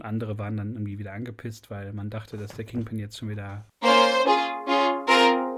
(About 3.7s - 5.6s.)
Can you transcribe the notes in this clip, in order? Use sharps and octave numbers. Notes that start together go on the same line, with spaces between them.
A#3 C#4 F4 C5
C#4 F4 G#4
C#4 F4 G#4
C4 F4 G#4 A#4